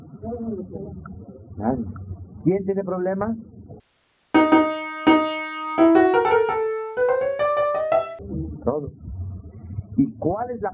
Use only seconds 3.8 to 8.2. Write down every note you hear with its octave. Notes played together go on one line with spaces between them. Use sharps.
D#4
D#4
D#4
E4
F#4
A#4
A4
A#4
A4
B4
C5
C#5
D5
D5
D#5
E5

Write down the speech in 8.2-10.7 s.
Todos. ¿Y cuál es la